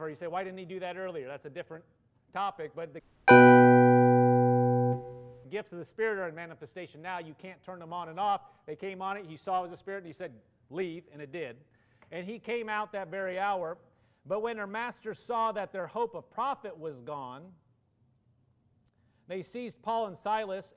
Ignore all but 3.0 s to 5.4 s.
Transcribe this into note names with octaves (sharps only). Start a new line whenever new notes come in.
B2 B4 G5